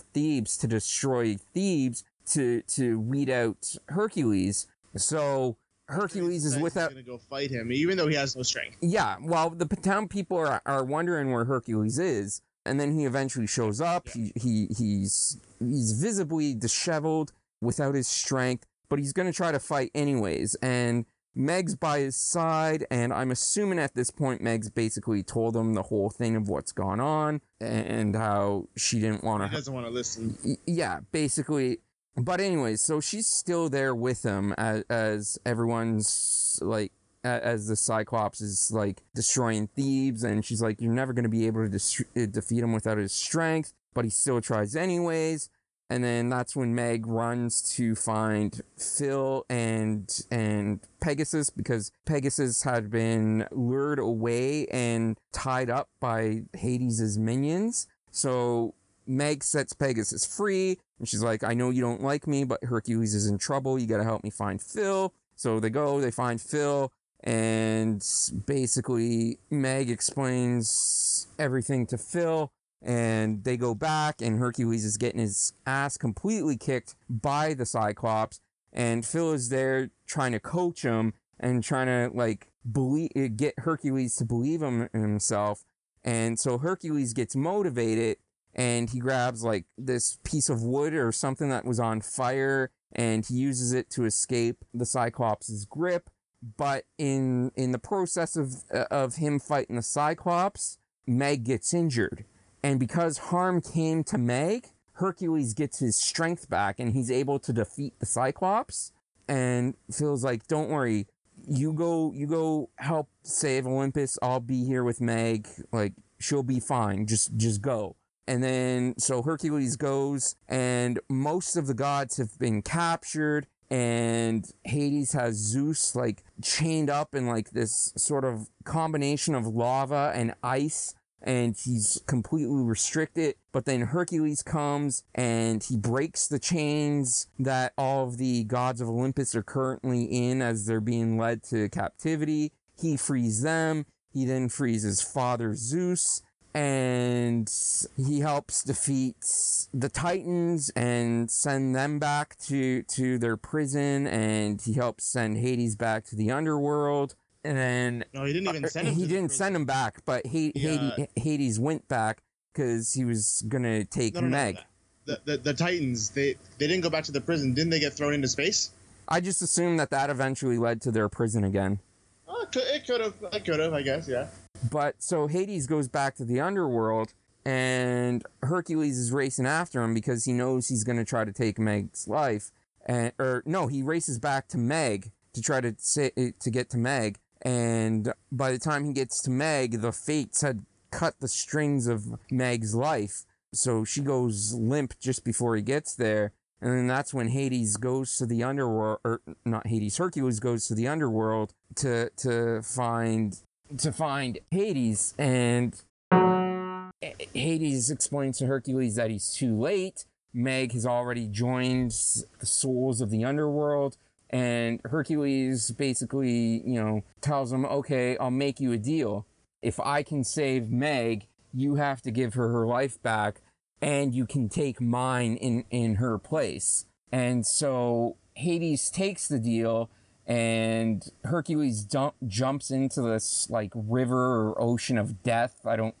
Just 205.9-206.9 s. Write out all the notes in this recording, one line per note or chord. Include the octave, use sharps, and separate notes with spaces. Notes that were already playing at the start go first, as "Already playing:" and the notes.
F#3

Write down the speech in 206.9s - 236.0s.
Hades explains to Hercules that he's too late. Meg has already joined the souls of the underworld. And Hercules basically, you know, tells him, okay, I'll make you a deal. If I can save Meg, you have to give her her life back and you can take mine in, in her place. And so Hades takes the deal and Hercules dump, jumps into this like river or ocean of death. I don't